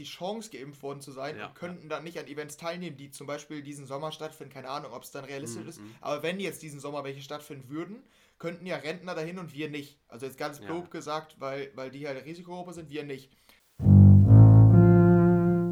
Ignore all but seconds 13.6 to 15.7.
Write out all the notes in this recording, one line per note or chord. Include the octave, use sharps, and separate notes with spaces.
G1
A1
F3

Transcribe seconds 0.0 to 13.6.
die Chance, geimpft worden zu sein ja, und könnten ja. dann nicht an Events teilnehmen, die zum Beispiel diesen Sommer stattfinden. Keine Ahnung, ob es dann realistisch mhm. ist. Aber wenn jetzt diesen Sommer welche stattfinden würden, könnten ja Rentner dahin und wir nicht. Also jetzt ganz grob ja. gesagt, weil, weil die halt Risikogruppe sind, wir nicht.